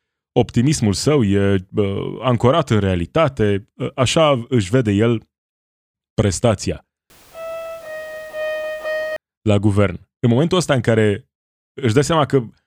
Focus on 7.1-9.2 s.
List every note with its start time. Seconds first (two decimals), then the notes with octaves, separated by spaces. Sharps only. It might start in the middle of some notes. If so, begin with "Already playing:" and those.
7.34 E5
7.83 D#5
8.33 D#5
8.81 D#5